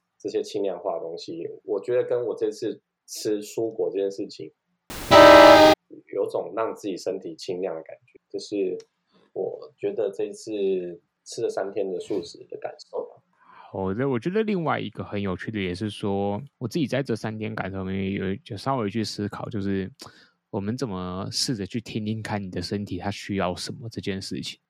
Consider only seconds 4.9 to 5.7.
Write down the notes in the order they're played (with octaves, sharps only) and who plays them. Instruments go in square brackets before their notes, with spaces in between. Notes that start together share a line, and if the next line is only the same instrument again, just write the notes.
[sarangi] D#4 [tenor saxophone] E4 [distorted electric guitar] G4 G#4 [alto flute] D5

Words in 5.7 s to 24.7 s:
有种让自己身体轻量的感觉，就是我觉得这次吃了三天的素食的感受吧。我这我觉得另外一个很有趣的也是说，我自己在这三天感受里面有就稍微去思考，就是我们怎么试着去听听看你的身体它需要什么这件事情。